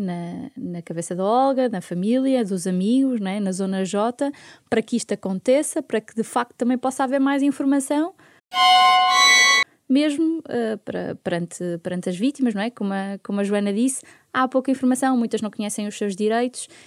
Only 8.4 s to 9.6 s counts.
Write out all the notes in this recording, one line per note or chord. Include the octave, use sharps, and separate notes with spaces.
F#5 C6
C#6 B6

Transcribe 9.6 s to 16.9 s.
mesmo uh, para, perante, perante as vítimas, não é? Como a, como a Joana disse, há pouca informação, muitas não conhecem os seus direitos